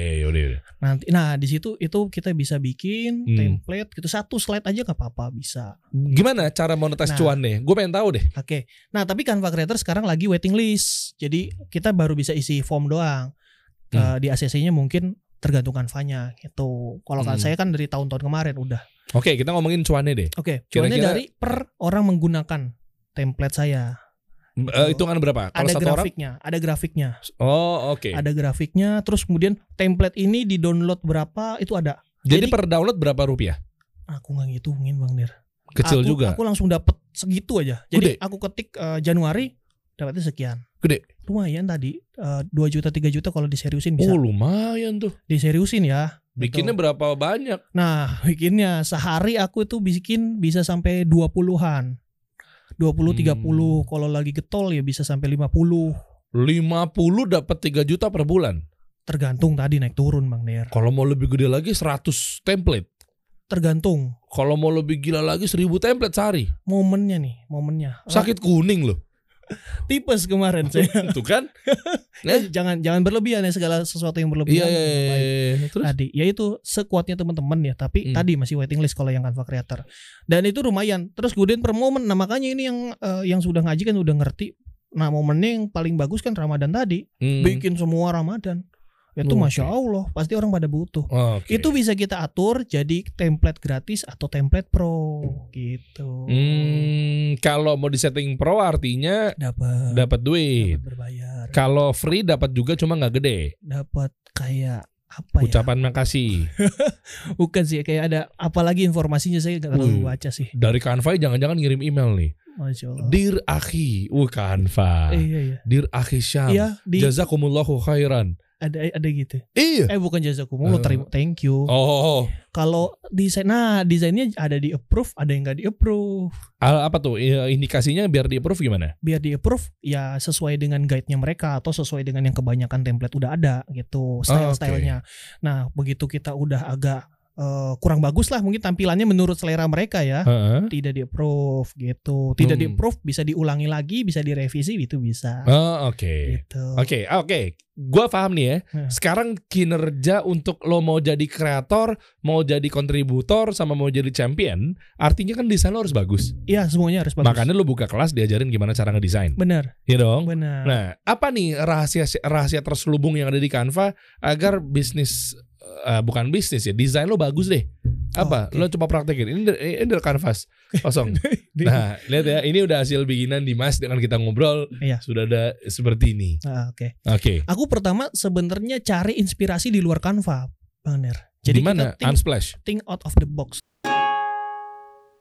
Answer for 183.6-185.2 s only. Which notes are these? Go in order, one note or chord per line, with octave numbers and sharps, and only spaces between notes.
G#4 C#5